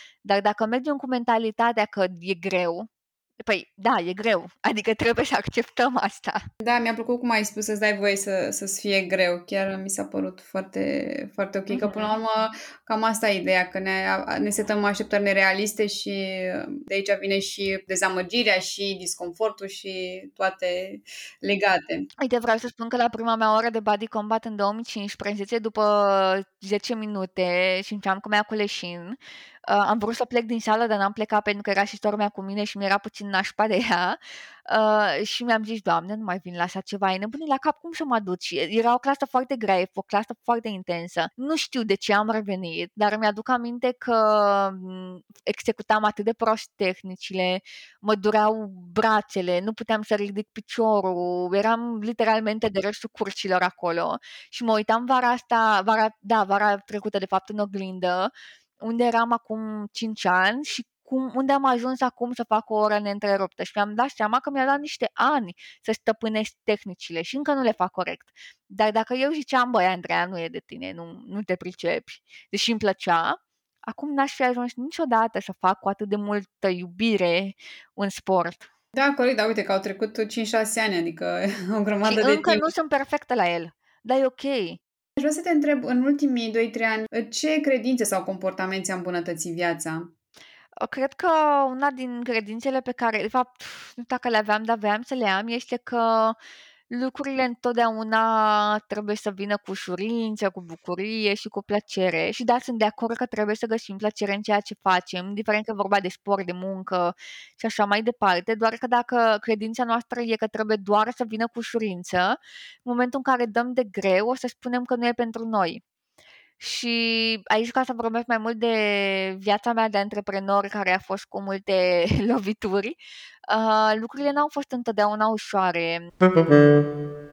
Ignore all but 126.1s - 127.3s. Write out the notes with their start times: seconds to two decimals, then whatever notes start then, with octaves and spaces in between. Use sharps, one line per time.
126.21 F#3
126.36 E3
126.49 D3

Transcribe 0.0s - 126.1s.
Dar dacă mergem cu mentalitatea că e greu, Păi, da, e greu. Adică trebuie să acceptăm asta. Da, mi-a plăcut cum ai spus să-ți dai voie să, să-ți fie greu. Chiar mi s-a părut foarte, foarte ok. Mm-hmm. Că până la urmă, cam asta e ideea, că ne, ne setăm așteptări nerealiste și de aici vine și dezamăgirea și disconfortul și toate legate. Uite, vreau să spun că la prima mea oră de body combat în 2015, după 10 minute, simțeam că mi-a cu leșin, Uh, am vrut să plec din sală, dar n-am plecat pentru că era și mea cu mine și mi-era puțin nașpa de ea. Uh, și mi-am zis, Doamne, nu mai vin la așa ceva, e nebunit la cap, cum să mă aduci? Era o clasă foarte grea, o clasă foarte intensă. Nu știu de ce am revenit, dar mi-aduc aminte că mm, executam atât de prost tehnicile, mă dureau brațele, nu puteam să ridic piciorul, eram literalmente de restul curcilor acolo și mă uitam vara asta, vara, da, vara trecută de fapt în oglindă unde eram acum 5 ani și cum, unde am ajuns acum să fac o oră neîntreruptă și mi-am dat seama că mi-a dat niște ani să stăpânesc tehnicile și încă nu le fac corect. Dar dacă eu ziceam, băi, Andreea, nu e de tine, nu, nu te pricepi, deși îmi plăcea, acum n-aș fi ajuns niciodată să fac cu atât de multă iubire un sport. Da, corect, dar uite că au trecut 5-6 ani, adică o grămadă și de încă timp. nu sunt perfectă la el, dar e ok. Aș vrea să te întreb, în ultimii 2-3 ani, ce credințe sau comportamente ți-a îmbunătățit viața? Cred că una din credințele pe care, de fapt, nu dacă le aveam, dar aveam să le am, este că lucrurile întotdeauna trebuie să vină cu ușurință, cu bucurie și cu plăcere și da, sunt de acord că trebuie să găsim plăcere în ceea ce facem, indiferent că vorba de sport, de muncă și așa mai departe, doar că dacă credința noastră e că trebuie doar să vină cu ușurință, în momentul în care dăm de greu, o să spunem că nu e pentru noi. Și aici, ca să vorbesc mai mult de viața mea de antreprenor, care a fost cu multe lovituri, uh, lucrurile n-au fost întotdeauna ușoare.